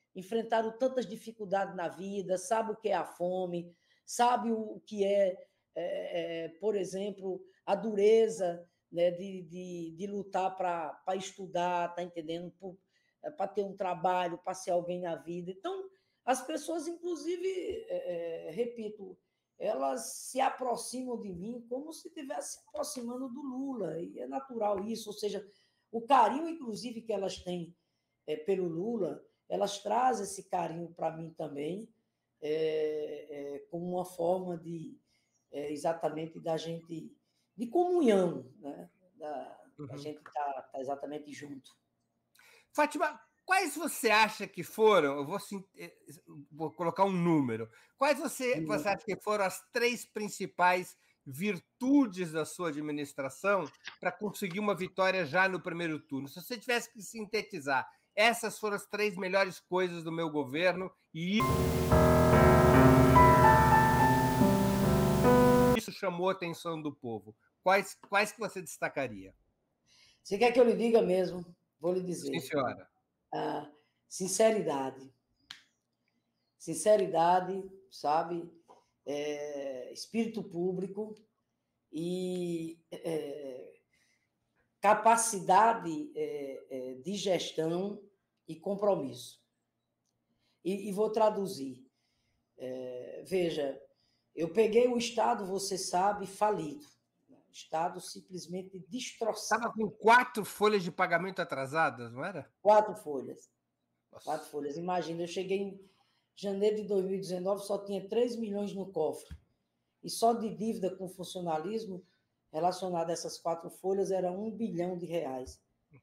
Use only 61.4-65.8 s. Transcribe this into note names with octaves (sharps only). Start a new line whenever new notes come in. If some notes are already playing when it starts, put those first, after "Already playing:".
Already playing: D2 C3 C6
E1
E1
D2
C3
E1 B5
A5
E1
A5
C3 A5
G3
D2
B3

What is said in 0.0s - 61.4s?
Enfrentaram tantas dificuldades na vida, sabe o que é a fome, sabe o que é, é, é por exemplo, a dureza né, de, de, de lutar para estudar, tá entendendo? Por, é, para ter um trabalho, para ser alguém na vida. Então, as pessoas, inclusive, é, repito, elas se aproximam de mim como se estivesse se aproximando do Lula, e é natural isso, ou seja, o carinho, inclusive, que elas têm é, pelo Lula, elas trazem esse carinho para mim também, como uma forma de, exatamente, da gente, de comunhão, né? da, uhum. a gente estar tá, tá exatamente junto. Fátima, quais você acha que foram? Eu vou, eh, vou colocar um número. Quais você, você acha que foram as três principais virtudes da sua administração para conseguir uma vitória já no primeiro turno? Se você tivesse que sintetizar essas foram as três melhores coisas do meu governo e